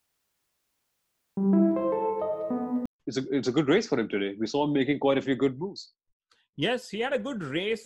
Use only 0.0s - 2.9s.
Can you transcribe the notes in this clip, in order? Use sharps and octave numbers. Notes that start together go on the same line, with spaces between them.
G3
E4
C5
A4
D#5
B3